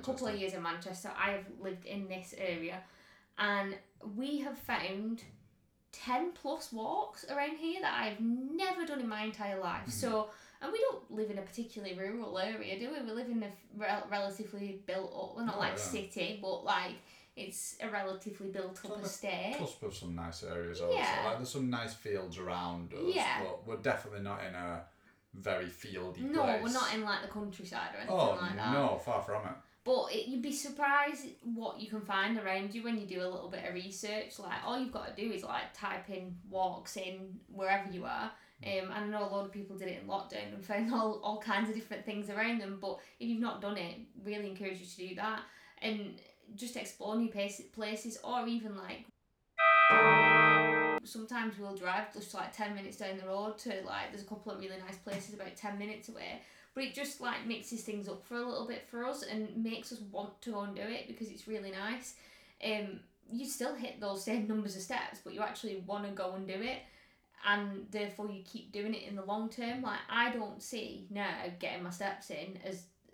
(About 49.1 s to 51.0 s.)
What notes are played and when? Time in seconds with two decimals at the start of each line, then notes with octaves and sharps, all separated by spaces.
49.58 E5 G5 D#6
49.90 D#3 G3 A3